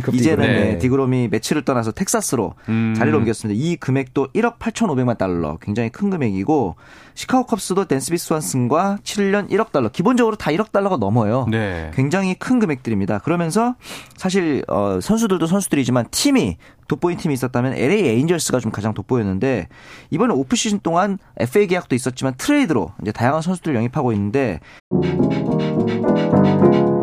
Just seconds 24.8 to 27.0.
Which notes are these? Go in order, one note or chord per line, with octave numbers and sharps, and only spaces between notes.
F2 D3 F#3
C3 E3 G#3 C#4
D#3 G3 A#3
A2 F#3 A#3
E3 G#3 B3 D4
G2 D3 G3 B3 D#4
C#3 F3 G#3 B3